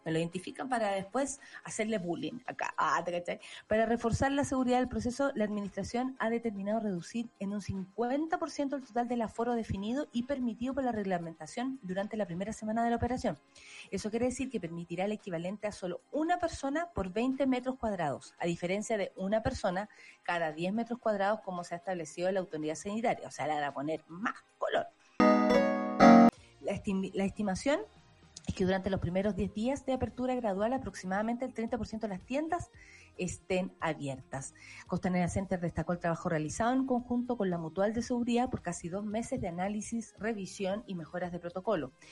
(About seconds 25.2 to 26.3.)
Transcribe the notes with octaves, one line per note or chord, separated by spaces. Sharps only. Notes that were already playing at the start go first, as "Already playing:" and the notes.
Already playing: B2 G#3 D#4 B4
B4
C#5
D#3 F#3 A#3 C#4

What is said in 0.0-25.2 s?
Me lo identifican para después hacerle bullying acá. Ah, Para reforzar la seguridad del proceso, la administración ha determinado reducir en un 50% el total del aforo definido y permitido por la reglamentación durante la primera semana de la operación. Eso quiere decir que permitirá el equivalente a solo una persona por 20 metros cuadrados, a diferencia de una persona cada 10 metros cuadrados como se ha establecido la autoridad sanitaria. O sea, le van a poner más color.